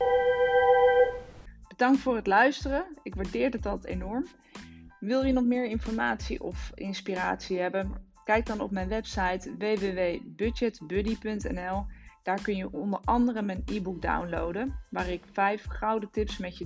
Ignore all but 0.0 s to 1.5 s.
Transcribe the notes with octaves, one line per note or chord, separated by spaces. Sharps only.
B4 G5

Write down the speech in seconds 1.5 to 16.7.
Bedankt voor het luisteren. Ik waardeer het altijd enorm. Wil je nog meer informatie of inspiratie hebben? Kijk dan op mijn website www.budgetbuddy.nl. Daar kun je onder andere mijn e-book downloaden, waar ik vijf gouden tips met je